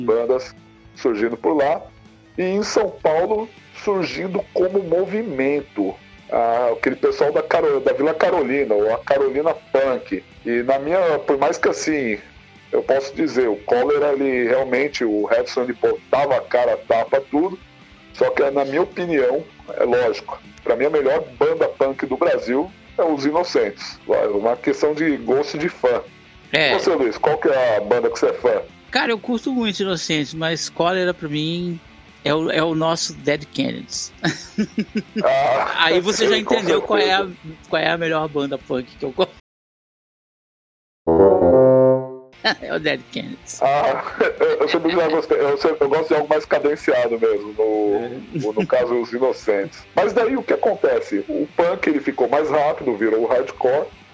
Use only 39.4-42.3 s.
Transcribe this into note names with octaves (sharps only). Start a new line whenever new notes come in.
E2
G2
F#3
F2
C3